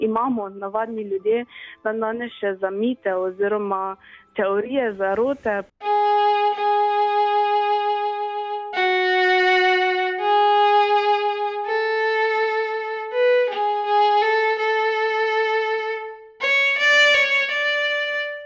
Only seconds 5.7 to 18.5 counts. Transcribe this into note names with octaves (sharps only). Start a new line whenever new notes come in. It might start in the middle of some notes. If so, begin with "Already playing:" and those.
G#4
G#4
F#4
G#4
A4
B4
G#4
G#4
A4
A4
C#5
D5
C#5
D5